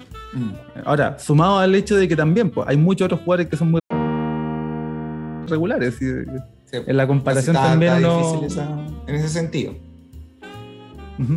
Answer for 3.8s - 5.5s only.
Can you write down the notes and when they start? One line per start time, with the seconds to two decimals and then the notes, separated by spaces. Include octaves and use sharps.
3.90 D#2 A#3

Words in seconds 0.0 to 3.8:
Mm. Ahora, sumado al hecho de que también pues, hay muchos otros jugadores que son muy